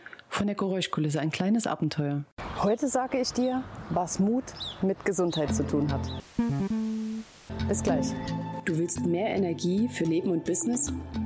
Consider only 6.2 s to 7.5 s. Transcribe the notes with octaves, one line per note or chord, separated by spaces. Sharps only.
A#3
C#3
G3
A3